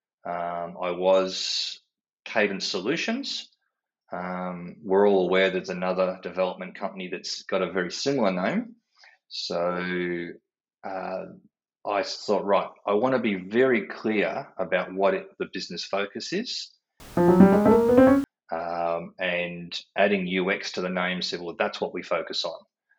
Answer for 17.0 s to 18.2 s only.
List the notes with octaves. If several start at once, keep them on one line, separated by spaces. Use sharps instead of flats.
F3
F#3
G3
G#3
A3
A#3
B3
C4
C#4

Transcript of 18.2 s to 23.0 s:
Um, and adding UX to the name said, well, that's what we focus on.